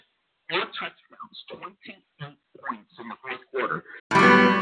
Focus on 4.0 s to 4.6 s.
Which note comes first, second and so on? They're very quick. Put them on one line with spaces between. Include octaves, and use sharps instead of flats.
A2 G3 F#3 B3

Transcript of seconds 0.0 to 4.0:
four touchdowns, 28 points in the fourth quarter,